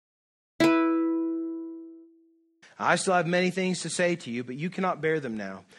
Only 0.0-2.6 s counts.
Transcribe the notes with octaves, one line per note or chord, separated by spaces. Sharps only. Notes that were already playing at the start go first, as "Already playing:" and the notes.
E4 B4